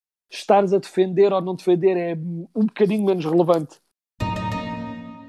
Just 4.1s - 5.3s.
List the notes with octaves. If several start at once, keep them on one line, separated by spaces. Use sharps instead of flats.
A2 F#3 C4 D#4
D#4
F3 A#3 C#4 D#4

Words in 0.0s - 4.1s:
estares a defender ou não defender é um bocadinho menos relevante